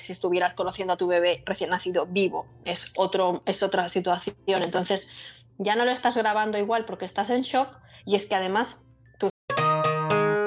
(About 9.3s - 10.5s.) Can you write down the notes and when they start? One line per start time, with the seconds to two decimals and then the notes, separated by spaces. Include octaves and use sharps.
9.50 C#5
9.57 D#3 D#5
9.84 D#3
10.10 G#3